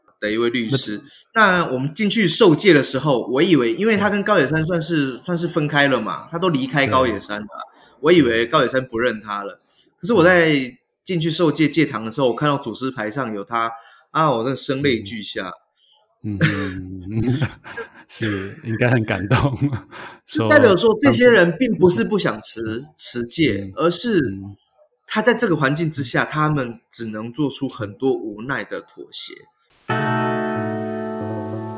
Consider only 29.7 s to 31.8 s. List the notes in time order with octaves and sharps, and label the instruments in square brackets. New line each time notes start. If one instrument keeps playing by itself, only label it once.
[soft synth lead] B2 [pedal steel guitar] A3 D#4 F#4 A4
[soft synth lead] C#3
B2
A2
G#2
A2
G#2
A2